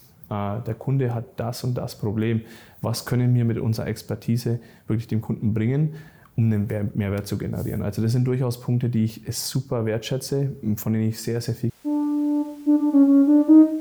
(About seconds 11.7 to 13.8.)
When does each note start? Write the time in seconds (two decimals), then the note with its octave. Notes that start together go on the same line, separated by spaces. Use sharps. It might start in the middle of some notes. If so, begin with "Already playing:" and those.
11.84 D4
12.66 D4
12.80 D4
12.93 C#4
13.07 C#4
13.27 D4
13.48 D#4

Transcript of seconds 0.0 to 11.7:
der Kunde hat das und das Problem. Was können wir mit unserer Expertise wirklich dem Kunden bringen? Um einen Mehrwert zu generieren. Also das sind durchaus Punkte, die ich super wertschätze, von denen ich sehr, sehr viel